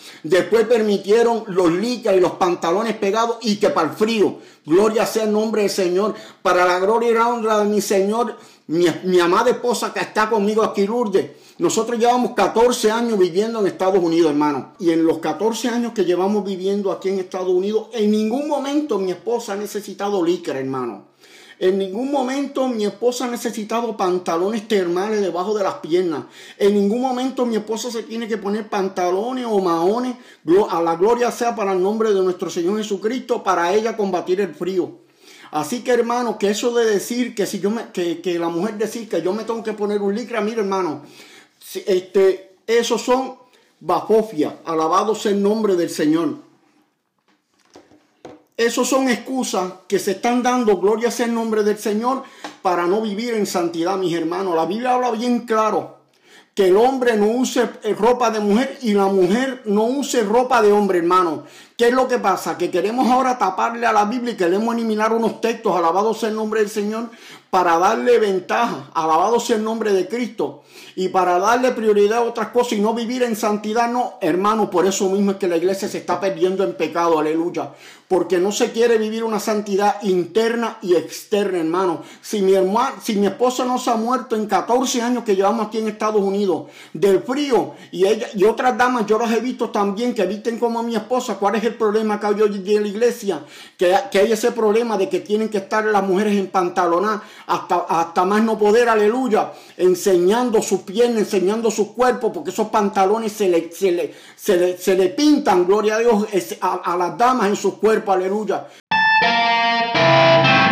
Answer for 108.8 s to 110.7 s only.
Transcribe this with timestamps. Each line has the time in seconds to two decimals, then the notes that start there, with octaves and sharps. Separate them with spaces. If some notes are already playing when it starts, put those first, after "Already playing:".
108.92 A5
109.22 A#4 F5
109.95 E4 A#4
110.45 A3 C4